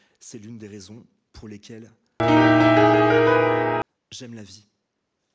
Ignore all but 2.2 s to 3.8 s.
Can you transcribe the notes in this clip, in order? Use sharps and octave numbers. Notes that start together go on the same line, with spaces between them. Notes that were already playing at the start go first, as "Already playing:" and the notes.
Already playing: A#2 E4
D#4
G4
E4
E4
G#4
G#4
A#4
B4